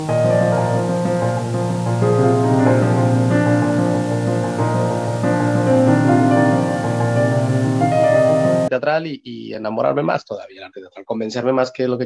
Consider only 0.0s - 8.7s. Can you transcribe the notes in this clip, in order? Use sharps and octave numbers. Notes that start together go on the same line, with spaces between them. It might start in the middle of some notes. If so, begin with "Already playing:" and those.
Already playing: D#3
A#2 D#5
F3
D5
F3
A#4
A#2
F3
F3
F3
A#2
A#2
F3
F3
A#2
F3 G#4
C3
F4
C3
D#4
C3
D4
A#2 C4
F3
A#2
F3
F3 D4
A#2
A#2
F3
A#2
A#2
F3
A#2
A#2 D#4
F3
A#2
A#2
F3 D4
A#2
F3
C4
A#2
D#3 D4
C3 F4
D#3
D#3 D5
F3
A#2
A#2
A#2
C3 D5
C3
C3
D#3
D#3 F5
D#5
D#3
D5
C3 D#5
D#3
F3 D#5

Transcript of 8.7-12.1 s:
teatral y, y enamorarme más todavía del arte teatral, convencerme más que es lo que